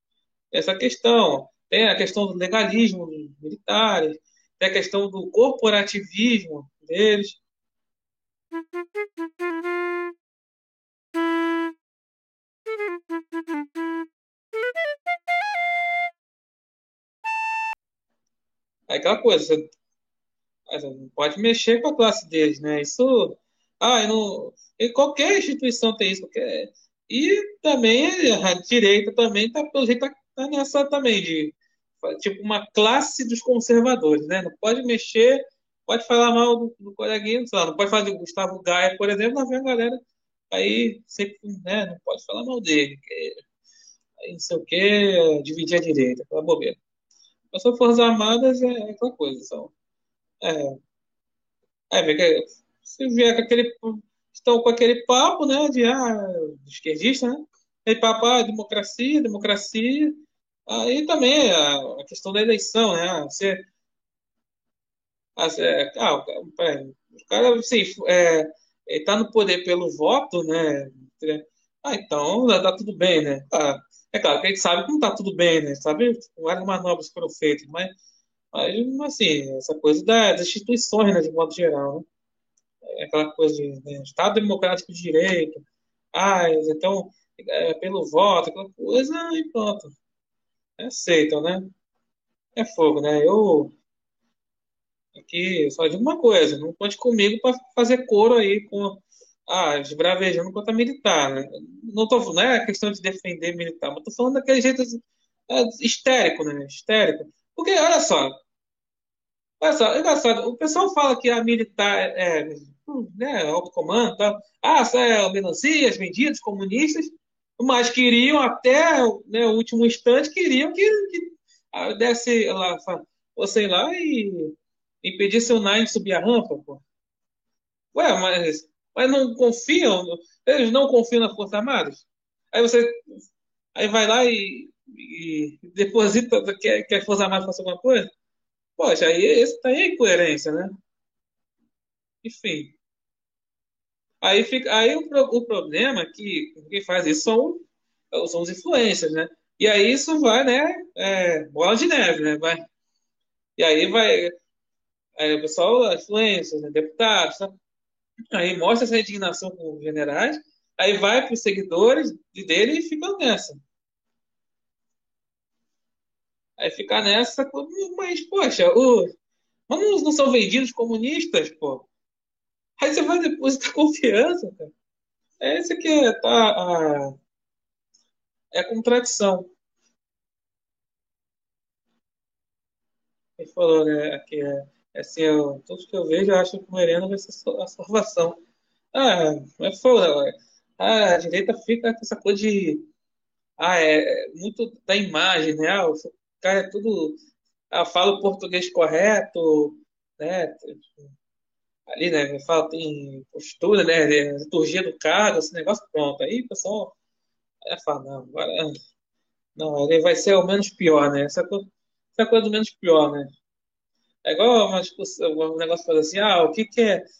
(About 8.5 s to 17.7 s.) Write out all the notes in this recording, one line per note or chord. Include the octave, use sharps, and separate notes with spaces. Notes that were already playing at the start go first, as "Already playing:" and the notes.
E4
F4
G#4
E4
F4
E4
F4
E4
A4
G#4
F4
E4
E4
E4
D4
E4
A4
B4
E5
D5
F5
F5
G#5
F5
A5